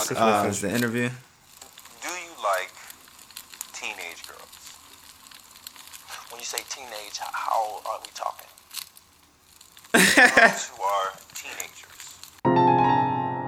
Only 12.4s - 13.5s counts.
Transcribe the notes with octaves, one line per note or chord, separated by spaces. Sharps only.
C3 F3 G#3 C4 F4 A#5
A5
G#5
G#5
A#5
A5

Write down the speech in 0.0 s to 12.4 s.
Wonderful. Uh, it's the interview. Do you like teenage girls? When you say teenage, how- how old are we talking? girls who are teenagers,